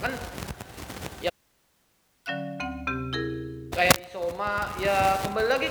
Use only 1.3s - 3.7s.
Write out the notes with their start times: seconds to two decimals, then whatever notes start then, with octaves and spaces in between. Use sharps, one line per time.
2.26 D3 F#3 C#4 F5 F#6
2.60 D2 C4 F#5
2.87 C3 C4 G4
3.13 E4 G#4 A#4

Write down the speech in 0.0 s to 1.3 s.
kan ya